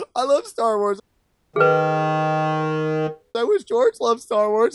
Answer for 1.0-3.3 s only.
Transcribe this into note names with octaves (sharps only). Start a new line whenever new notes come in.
D#3 G#4 B4